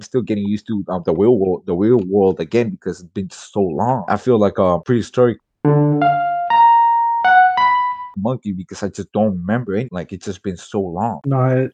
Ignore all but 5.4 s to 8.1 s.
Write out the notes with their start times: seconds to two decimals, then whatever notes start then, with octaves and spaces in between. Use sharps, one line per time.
5.65 D3
6.02 F5
6.50 A#5
7.25 F#5
7.57 B5